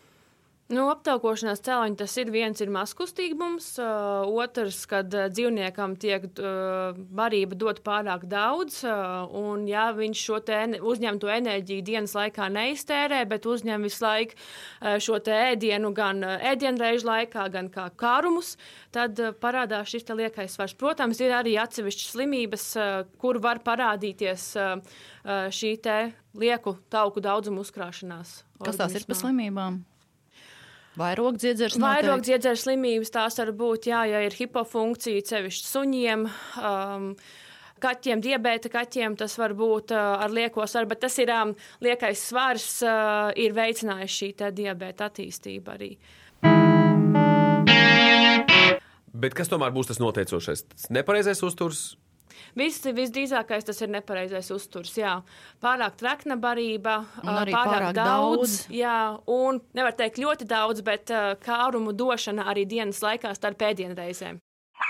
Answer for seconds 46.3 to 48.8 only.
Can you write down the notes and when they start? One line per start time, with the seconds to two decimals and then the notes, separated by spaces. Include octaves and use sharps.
46.44 D#3 E3 G#3 E4
47.15 D4
47.68 A#3 C#4
48.49 F#3 E4